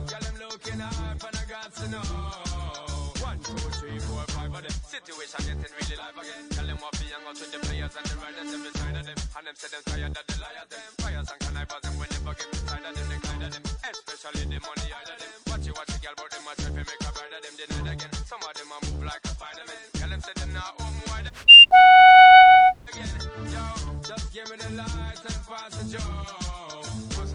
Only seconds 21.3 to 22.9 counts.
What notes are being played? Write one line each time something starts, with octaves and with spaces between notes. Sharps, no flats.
F7
F#5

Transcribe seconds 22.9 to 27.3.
again. Yo, just give me the light and pass the joe. What's